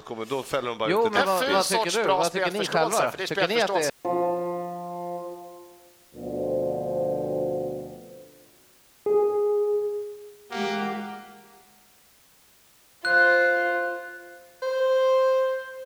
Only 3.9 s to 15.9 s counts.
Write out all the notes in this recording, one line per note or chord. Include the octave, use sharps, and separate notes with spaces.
F3
D2 B2 D3 F3 C4 C5
G#4
G#3 A#3 G4 F#5
F4 C5 F#6
C5